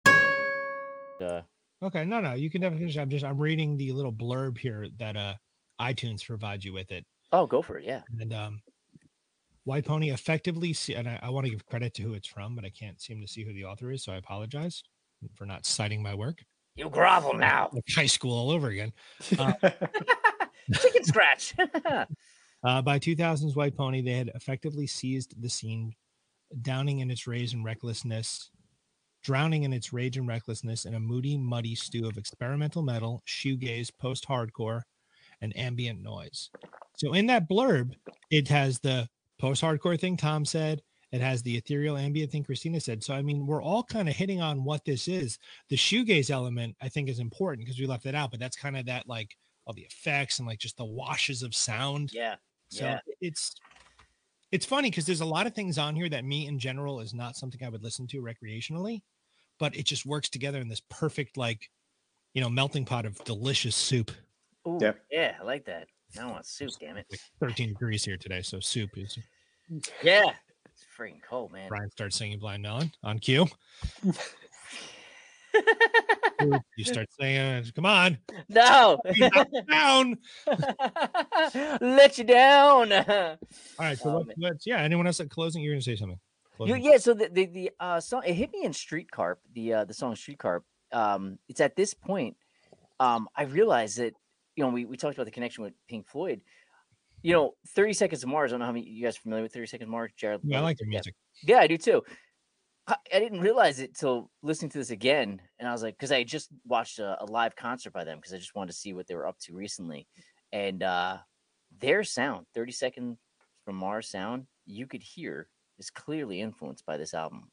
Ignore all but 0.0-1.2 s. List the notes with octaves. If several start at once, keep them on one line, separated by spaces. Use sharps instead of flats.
C#5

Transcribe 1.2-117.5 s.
uh okay no no you can definitely finish i'm just i'm reading the little blurb here that uh itunes provides you with it Oh, go for it. Yeah. And um, White Pony effectively, see, and I, I want to give credit to who it's from, but I can't seem to see who the author is, so I apologize for not citing my work. You grovel now. High school all over again. Chicken scratch. Uh, by 2000s, White Pony, they had effectively seized the scene, downing in its rage and recklessness, drowning in its rage and recklessness in a moody, muddy stew of experimental metal, shoegaze, post-hardcore, and ambient noise. So in that blurb, it has the post-hardcore thing Tom said. It has the ethereal ambient thing Christina said. So I mean, we're all kind of hitting on what this is. The shoegaze element, I think, is important because we left it out, but that's kind of that like all the effects and like just the washes of sound. yeah. So Yeah. it's it's funny because there's a lot of things on here that me in general is not something I would listen to recreationally, but it just works together in this perfect like you know melting pot of delicious soup. Ooh, Yeah. yeah, I like that. I want soup, damn it. Like 13 degrees here today, so soup is. Yeah. It's freaking cold, man. Brian starts singing Blind Melon on cue. You start saying, "Come on, no. down!" Let you down. All right, so Oh, let's, let's yeah. Anyone else at closing? You're gonna say something. You- yeah, so the, the the uh song it hit me in Street Carp, the uh the song Street Carp. Um it's at this point um I realized that you know we, we talked about the connection with Pink Floyd. You know, 30 Seconds of Mars. I don't know how many you guys are familiar with 30 Seconds of Mars, Jared. Yeah, I like their music. Yeah, I do too. I, I didn't realize it till listening to this again, and I was like, because I just watched a, a live concert by them because I just wanted to see what they were up to recently, and uh their sound, thirty seconds from Mars sound, you could hear is clearly influenced by this album.